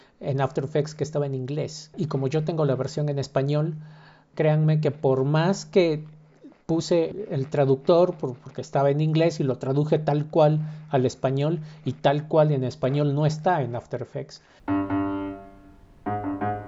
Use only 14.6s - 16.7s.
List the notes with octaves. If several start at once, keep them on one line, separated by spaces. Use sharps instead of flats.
G2
G2
G#2
G2
G#2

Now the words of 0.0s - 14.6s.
en After Effects que estaba en inglés. Y como yo tengo la versión en español, créanme que por más que puse el traductor porque estaba en inglés y lo traduje tal cual al español y tal cual en español no está en After Effects.